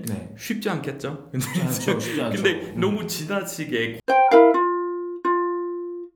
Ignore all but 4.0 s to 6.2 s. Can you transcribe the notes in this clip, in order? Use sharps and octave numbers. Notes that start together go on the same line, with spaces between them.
C5 G5
E4 A#4 F5
F4
F4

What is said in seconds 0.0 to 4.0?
네. 쉽지 않겠죠? 근데, 않죠, 쉽지. 근데 음. 너무 지나치게